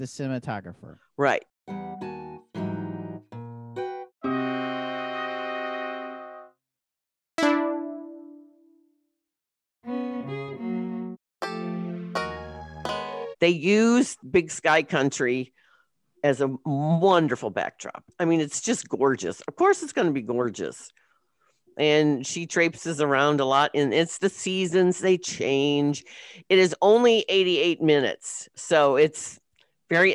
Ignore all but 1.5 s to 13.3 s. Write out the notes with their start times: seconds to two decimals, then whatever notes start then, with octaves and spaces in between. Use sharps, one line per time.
1.68 E2 G3 F#5
2.01 D#2 F#4 G#5 A5
2.54 G#2 E3 F#3 G3 D#4
3.32 A#2
3.76 F#4 B4 G5
4.24 C3 C4 F#4 D#5
7.38 D4 E4
9.85 B3 C#4
10.24 C#3 G#4
10.56 F#3 A#3
11.42 F3 A3 G4 A4
12.15 D#2 F#4 A#4 D#5 G#5
12.85 G#3 B3 A#4 C#5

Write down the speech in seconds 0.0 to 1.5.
cinematographer. Right.